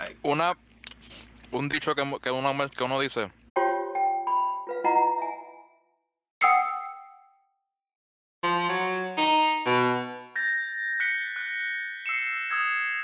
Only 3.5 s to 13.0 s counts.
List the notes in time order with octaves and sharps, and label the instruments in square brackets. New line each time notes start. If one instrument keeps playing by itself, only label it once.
[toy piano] F4 G4 C5 C#5 G5 C6
G5
B5
F4 B4 F5
E4 F4 D#5 F#5 A#5
E5 G#5
[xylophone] F#5 G5 D#6 E6 C7 C#7
[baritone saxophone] F3
F#3
D#4
B2
[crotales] G6 A6 A#6
F#6 B6 C#7 G7
F#6
E6 C7 C#7 E7
D#6 E6 G#6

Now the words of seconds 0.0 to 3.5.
Una, un dicho que, que, uno, que uno dice,